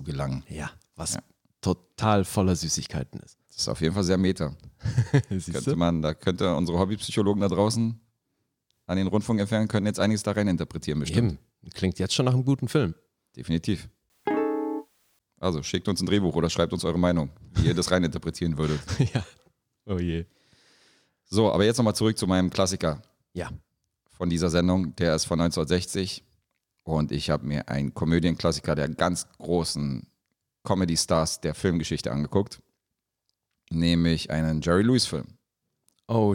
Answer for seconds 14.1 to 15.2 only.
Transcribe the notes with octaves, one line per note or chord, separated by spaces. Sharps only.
C#4 D#4 G#4 A4